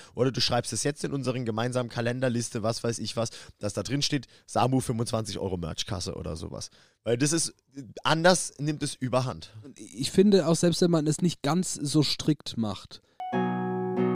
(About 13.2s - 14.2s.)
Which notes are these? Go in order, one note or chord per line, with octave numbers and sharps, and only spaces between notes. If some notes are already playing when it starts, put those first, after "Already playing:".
Already playing: F#5
B2 F#3 D#4 G#5
B2 F#3 D#4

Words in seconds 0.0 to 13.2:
oder du schreibst es jetzt in unseren gemeinsamen Kalenderliste, was weiß ich was, dass da drin steht, Samu 25 Euro Merchkasse oder sowas. Weil das ist, anders nimmt es überhand. Ich finde auch, selbst wenn man es nicht ganz so strikt macht,